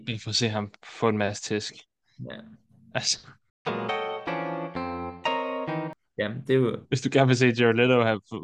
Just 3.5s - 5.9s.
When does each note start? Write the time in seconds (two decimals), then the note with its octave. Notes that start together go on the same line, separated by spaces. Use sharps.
3.67 A#2 F#3 G#3 A#3 B3
3.89 A4 C#5 D#5 F#5 G5
4.27 E3 F3 C#4 D4
4.75 F2 C4
5.25 C4 A#4 C#5 D#5 A#5
5.68 D#3 E3 D#4